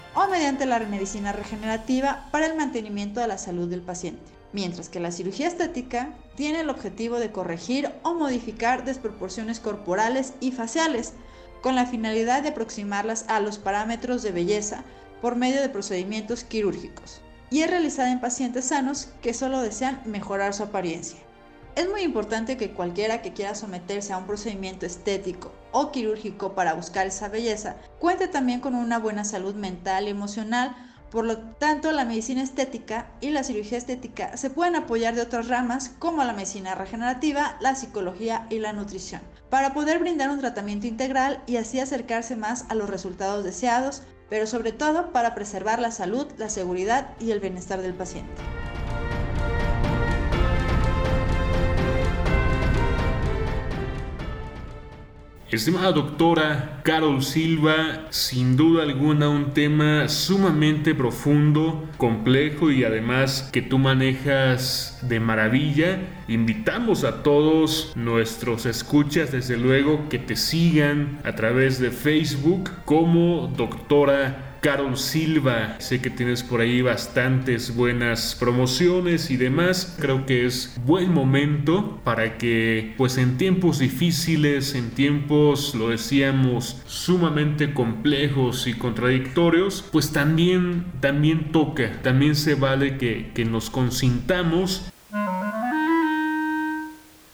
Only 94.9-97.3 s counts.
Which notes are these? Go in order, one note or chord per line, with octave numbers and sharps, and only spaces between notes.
G#3
F#3
G#3
A3
B3
D#4
E4
D#4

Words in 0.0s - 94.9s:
O mediante la medicina regenerativa para el mantenimiento de la salud del paciente. Mientras que la cirugía estética tiene el objetivo de corregir o modificar desproporciones corporales y faciales, con la finalidad de aproximarlas a los parámetros de belleza por medio de procedimientos quirúrgicos. y es realizada en pacientes sanos que solo desean mejorar su apariencia. Es muy importante que cualquiera que quiera someterse a un procedimiento estético o quirúrgico para buscar esa belleza cuente también con una buena salud mental y emocional. Por lo tanto, la medicina estética y la cirugía estética se pueden apoyar de otras ramas como la medicina regenerativa, la psicología y la nutrición, para poder brindar un tratamiento integral y así acercarse más a los resultados deseados, pero sobre todo para preservar la salud, la seguridad y el bienestar del paciente. Estimada doctora Carol Silva, sin duda alguna un tema sumamente profundo, complejo y además que tú manejas de maravilla. Invitamos a todos nuestros escuchas, desde luego, que te sigan a través de Facebook como doctora Carol Silva. Sé que tienes por ahí bastantes buenas promociones y demás. Creo que es buen momento para que, pues en tiempos difíciles, en tiempos, lo decíamos, sumamente complejos y contradictorios, pues también, también toca, también se vale que, que nos consintamos